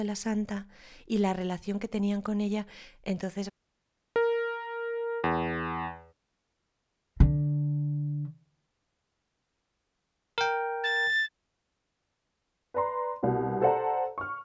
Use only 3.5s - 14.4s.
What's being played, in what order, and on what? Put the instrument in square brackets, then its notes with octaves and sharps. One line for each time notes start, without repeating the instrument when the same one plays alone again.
[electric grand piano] A#4
E2
[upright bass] D3
[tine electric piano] A#4 G5
[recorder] A6
[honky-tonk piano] B4 D5 A#5 C6
C2 B2
A4 C5 D5 F#5 A5 A#5
C#6 F6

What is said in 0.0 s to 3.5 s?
la Santa y la relación que tenían con ella, entonces